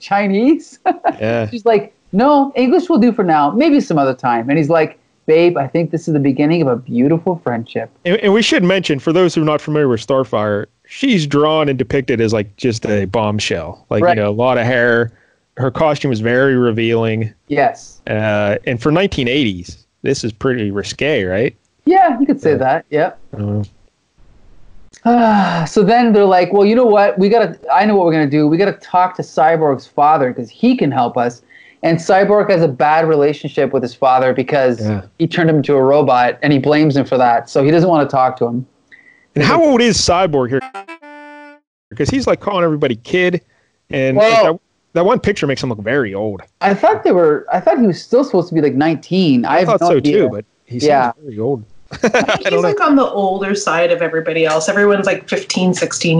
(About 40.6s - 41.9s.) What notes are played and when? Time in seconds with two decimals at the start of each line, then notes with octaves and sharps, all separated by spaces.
40.61 C4
40.74 G3
40.88 E4
41.03 D4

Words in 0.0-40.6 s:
Chinese? Yeah. She's like, no, English will do for now. Maybe some other time. And he's like, babe, I think this is the beginning of a beautiful friendship. And, and we should mention, for those who are not familiar with Starfire, she's drawn and depicted as like just a bombshell. Like, Right. you know, a lot of hair. Her costume is very revealing. Yes. Uh, and for 1980s, this is pretty risque, right? Yeah, you could say that. Yep. Uh, Ah, so then they're like, well, you know what? We gotta. I know what we're gonna do. We gotta talk to Cyborg's father because he can help us. And Cyborg has a bad relationship with his father because Yeah. he turned him into a robot, and he blames him for that. So he doesn't want to talk to him. and how old is Cyborg here?